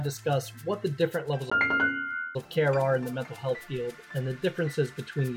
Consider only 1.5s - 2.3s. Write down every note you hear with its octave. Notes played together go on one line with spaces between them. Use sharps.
F6
C7
F6
F#6